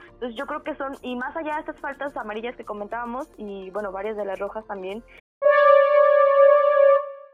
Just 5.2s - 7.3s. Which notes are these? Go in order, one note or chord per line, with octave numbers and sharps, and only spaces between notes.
C#5 D5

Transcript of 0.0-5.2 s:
Entonces yo creo que son, y más allá de estas faltas amarillas que comentábamos, y bueno, varias de las rojas también,